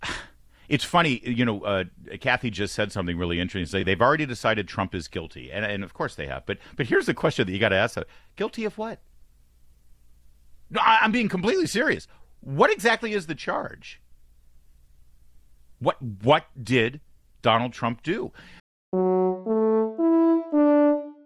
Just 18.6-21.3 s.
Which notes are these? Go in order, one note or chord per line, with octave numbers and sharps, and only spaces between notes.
F#3
A3
E4
D4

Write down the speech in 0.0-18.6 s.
It's funny, you know. Uh, Kathy just said something really interesting. They've already decided Trump is guilty, and, and of course they have. But but here's the question that you got to ask: Guilty of what? No, I, I'm being completely serious. What exactly is the charge? What what did Donald Trump do?